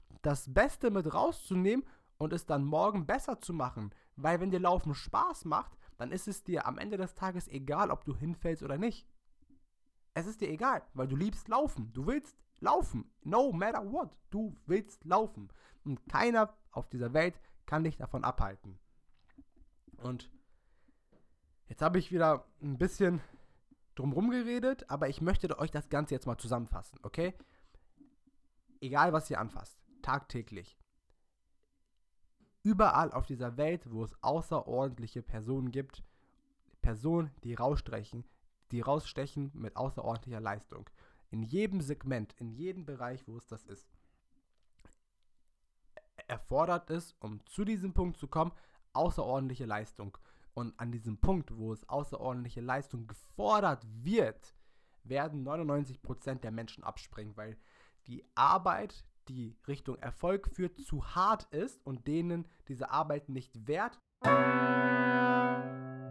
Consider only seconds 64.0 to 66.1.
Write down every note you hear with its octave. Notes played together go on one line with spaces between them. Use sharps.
C3 B3 C#5 E5 A5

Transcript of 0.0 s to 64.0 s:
das Beste mit rauszunehmen und es dann morgen besser zu machen. Weil wenn dir Laufen Spaß macht, dann ist es dir am Ende des Tages egal, ob du hinfällst oder nicht. Es ist dir egal, weil du liebst Laufen. Du willst laufen. No matter what. Du willst laufen. Und keiner auf dieser Welt kann dich davon abhalten. Und jetzt habe ich wieder ein bisschen drumherum geredet, aber ich möchte euch das Ganze jetzt mal zusammenfassen, okay? Egal, was ihr anfasst, tagtäglich. Überall auf dieser Welt, wo es außerordentliche Personen gibt, Personen, die rausstechen, die rausstechen mit außerordentlicher Leistung. In jedem Segment, in jedem Bereich, wo es das ist. Erfordert es, um zu diesem Punkt zu kommen, außerordentliche Leistung. Und an diesem Punkt, wo es außerordentliche Leistung gefordert wird, werden 99% der Menschen abspringen, weil die Arbeit, die Richtung Erfolg führt, zu hart ist und denen diese Arbeit nicht wert